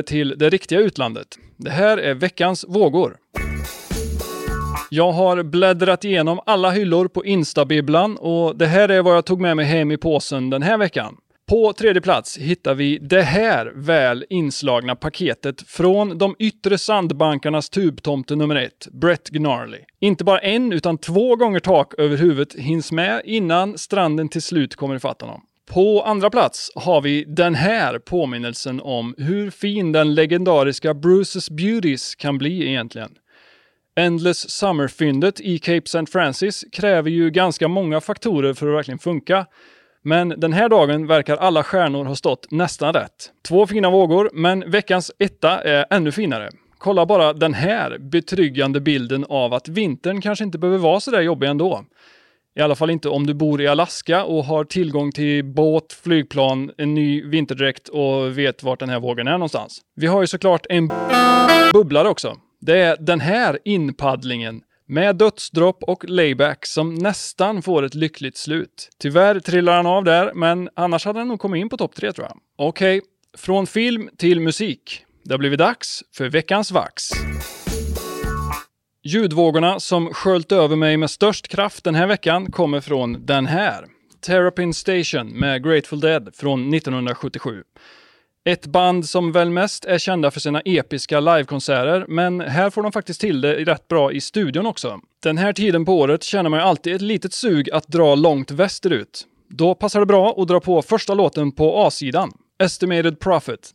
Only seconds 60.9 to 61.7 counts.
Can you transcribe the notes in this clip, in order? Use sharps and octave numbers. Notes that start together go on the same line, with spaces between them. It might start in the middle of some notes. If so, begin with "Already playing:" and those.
Already playing: A2 F3
C4
B3
A2 F3 E4